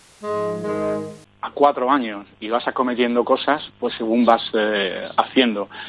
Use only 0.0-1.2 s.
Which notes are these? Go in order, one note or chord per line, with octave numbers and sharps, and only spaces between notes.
G#2 F3 G#3
G#2 D#3 G#3